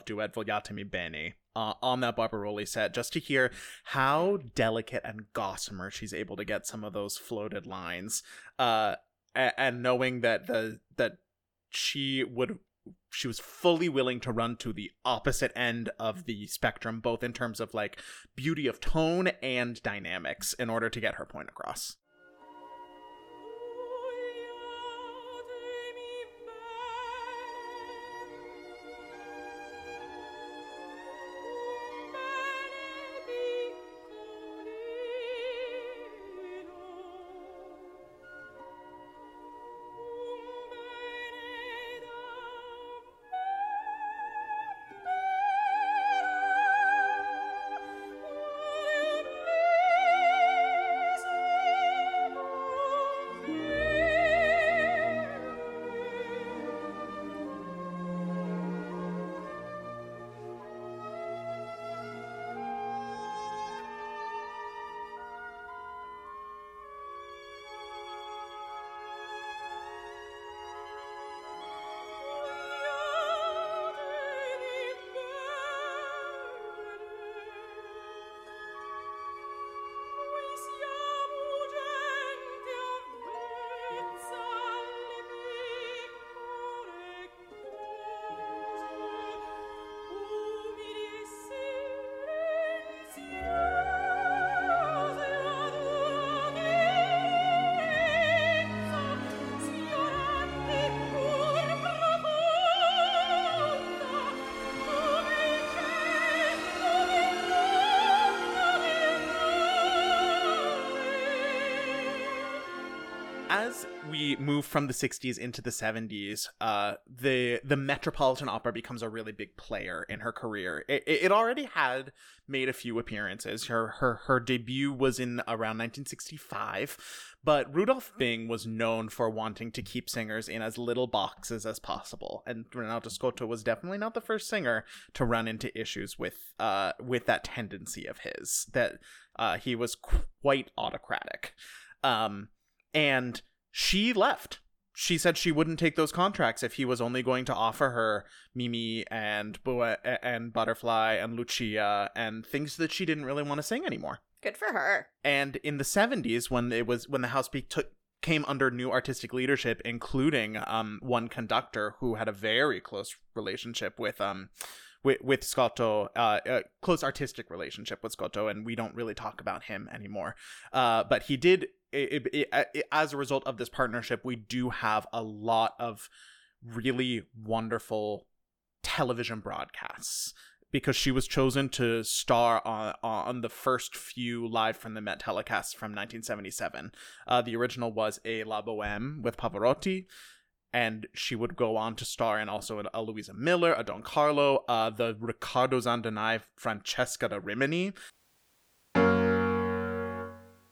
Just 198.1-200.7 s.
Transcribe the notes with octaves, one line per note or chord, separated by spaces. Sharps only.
F#2 A#3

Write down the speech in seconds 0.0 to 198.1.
duet, Vogliatemi Bene, uh, on that Barbirolli set, just to hear how delicate and gossamer she's able to get some of those floated lines. Uh, a- and knowing that the, that she would, she was fully willing to run to the opposite end of the spectrum, both in terms of like beauty of tone and dynamics in order to get her point across. From the 60s into the 70s, uh, the the Metropolitan Opera becomes a really big player in her career. It, it already had made a few appearances. Her her her debut was in around 1965, but Rudolf Bing was known for wanting to keep singers in as little boxes as possible, and Renata Scotto was definitely not the first singer to run into issues with uh with that tendency of his that uh, he was quite autocratic. Um, and she left. She said she wouldn't take those contracts if he was only going to offer her Mimi and Bua- and Butterfly and Lucia and things that she didn't really want to sing anymore. Good for her. And in the 70s when it was when the house be- took came under new artistic leadership including um one conductor who had a very close relationship with um with, with Scotto, uh, a close artistic relationship with Scotto, and we don't really talk about him anymore. Uh, but he did, it, it, it, as a result of this partnership, we do have a lot of really wonderful television broadcasts because she was chosen to star on on the first few live from the Met telecasts from 1977. Uh, the original was a La Boheme with Pavarotti, and she would go on to star in also a, a Luisa Miller, a Don Carlo, uh, the Riccardo Zandonai Francesca da Rimini,